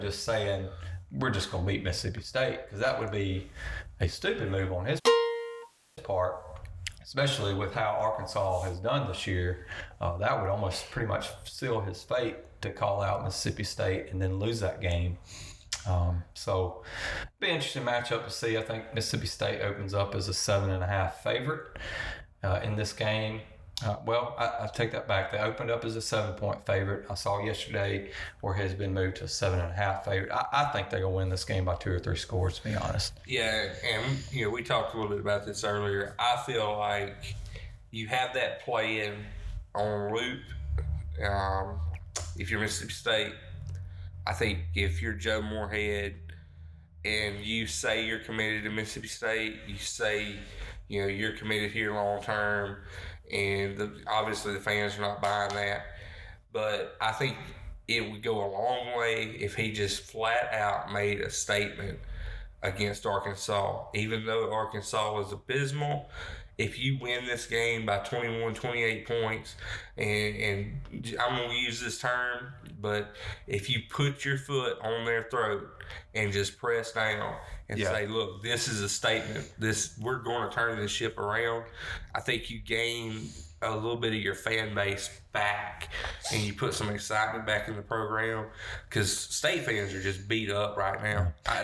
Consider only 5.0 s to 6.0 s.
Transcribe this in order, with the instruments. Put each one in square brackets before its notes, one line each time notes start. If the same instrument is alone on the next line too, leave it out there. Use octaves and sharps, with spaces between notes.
[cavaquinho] A#4 C6